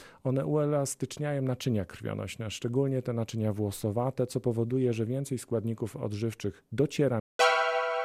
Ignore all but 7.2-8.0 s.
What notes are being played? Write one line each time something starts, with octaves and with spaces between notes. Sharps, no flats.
B4 E5 G5 C#6 F6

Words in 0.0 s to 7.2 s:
one uelastyczniają naczynia krwionośne, szczególnie te naczynia włosowate, co powoduje, że więcej składników odżywczych dociera